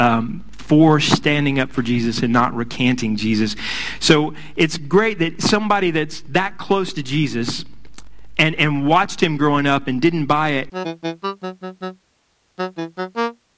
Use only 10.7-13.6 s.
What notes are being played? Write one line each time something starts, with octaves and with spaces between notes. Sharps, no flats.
F#3
E3
E3
G3
F#3
F#3
F#3
F#3
E3
F#3
A#3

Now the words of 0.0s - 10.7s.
Um, for standing up for Jesus and not recanting Jesus. So it's great that somebody that's that close to Jesus and, and watched him growing up and didn't buy it.